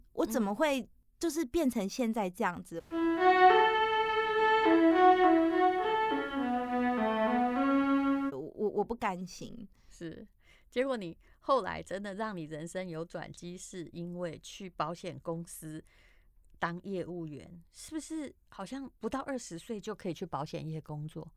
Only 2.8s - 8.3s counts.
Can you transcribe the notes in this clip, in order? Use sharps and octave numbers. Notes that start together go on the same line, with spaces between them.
E4
F#4
A4
A4
E4
F#4
E4
F#4
A4
C#4
B3
B3
A3
B3
C#4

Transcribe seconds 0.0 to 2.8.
我怎么会就是变成现在这样子？